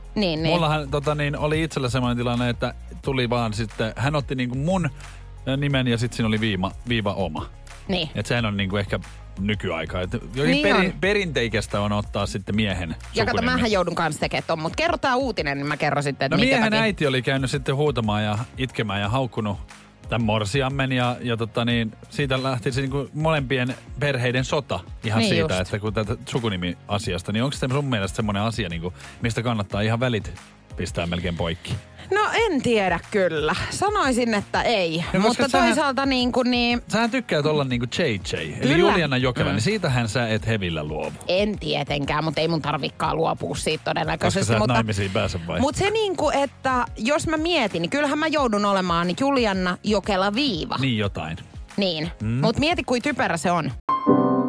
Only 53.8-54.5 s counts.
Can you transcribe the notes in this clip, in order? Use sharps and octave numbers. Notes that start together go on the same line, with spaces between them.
C6
C3 G3 B3 D4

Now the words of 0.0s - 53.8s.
Niin, niin. Mullahan tota, niin, oli itsellä semmoinen tilanne, että tuli vaan sitten, hän otti niinku mun ö, nimen ja sitten siinä oli viima, viiva oma. Niin. Et sehän on niinku ehkä nykyaika. Et Niin peri, on. perinteikästä on ottaa sitten miehen Ja kato, mähän joudun kanssa tekemään ton, mutta kerro tää uutinen, niin mä kerron sitten, että No miehen takia. äiti oli käynyt sitten huutamaan ja itkemään ja haukkunut tämän morsiammen ja, ja tota niin, siitä lähti se niinku molempien perheiden sota ihan Niin siitä, just. että kun tätä sukunimi-asiasta, niin onko se sun mielestä semmoinen asia, niinku, mistä kannattaa ihan välit pistää melkein poikki? No en tiedä kyllä. Sanoisin, että ei. No, koska mutta sähän- toisaalta niin kuin niin... Sähän tykkäät olla niinku JJ, eli Kyllä. Juliana Jokela, Mm. niin siitähän sä et hevillä luovu. En tietenkään, mutta ei mun tarvikkaa luopua siitä Koska todennäköisesti. sä et mutta, naimisiin pääse vai? mutta se niinku, että jos mä mietin, niin kyllähän mä joudun olemaan niin Julianna Jokela Viiva. Niin jotain. Niin. Mm. Mutta mieti, kuin typerä se on.